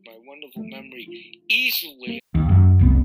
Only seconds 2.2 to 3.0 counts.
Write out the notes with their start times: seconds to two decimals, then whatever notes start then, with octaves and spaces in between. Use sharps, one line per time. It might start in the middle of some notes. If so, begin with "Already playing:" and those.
2.35 D#2
2.49 F#2
2.79 F1 C2 B3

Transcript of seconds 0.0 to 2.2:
my wonderful memory, easily